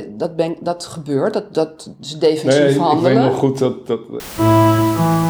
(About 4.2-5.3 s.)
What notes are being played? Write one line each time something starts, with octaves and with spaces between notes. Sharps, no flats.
A2 E4
E3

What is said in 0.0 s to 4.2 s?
dat, ben, dat gebeurt, dat, dat is defensief ja, ik weet nog goed dat, dat,